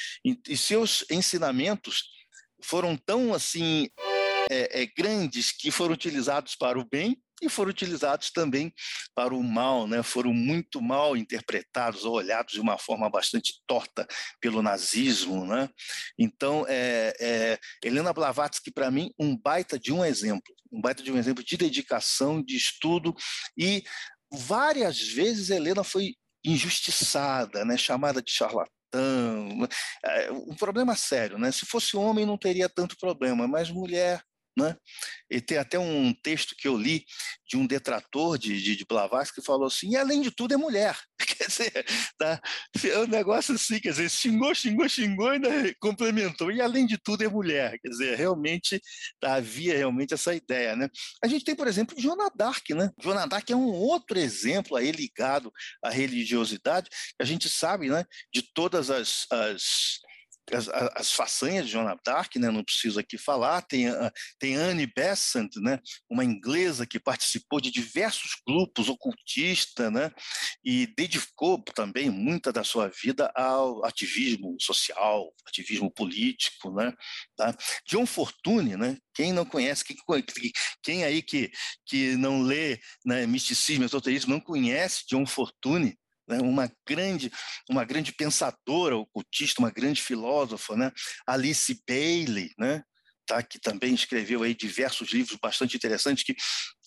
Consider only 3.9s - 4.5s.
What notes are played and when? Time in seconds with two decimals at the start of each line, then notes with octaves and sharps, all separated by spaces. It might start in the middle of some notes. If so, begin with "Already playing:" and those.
4.02 G4 B4 D5